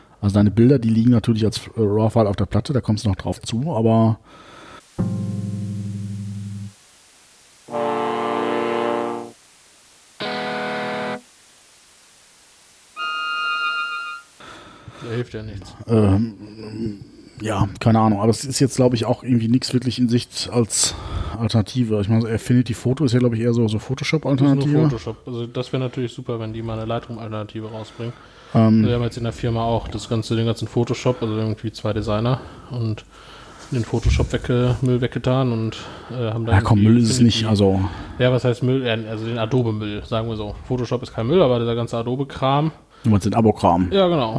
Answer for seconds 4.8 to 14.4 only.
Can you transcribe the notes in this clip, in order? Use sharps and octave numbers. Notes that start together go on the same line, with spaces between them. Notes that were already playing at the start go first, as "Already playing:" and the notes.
G#2 B2 F3 G3
G2 A#2 D3
G#3 B3
D#6 F6